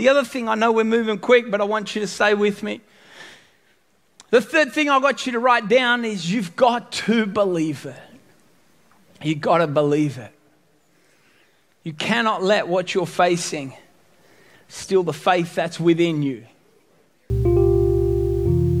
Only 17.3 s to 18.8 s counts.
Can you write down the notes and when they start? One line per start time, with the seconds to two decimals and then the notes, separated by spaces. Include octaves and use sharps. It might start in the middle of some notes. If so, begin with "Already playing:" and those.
Already playing: C2 A#2 G4
17.45 F4
17.57 G4
18.45 F2 C3 E3 F4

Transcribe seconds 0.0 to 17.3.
The other thing, I know we're moving quick, but I want you to stay with me. The third thing I got you to write down is you've got to believe it. You've got to believe it. You cannot let what you're facing steal the faith that's within you.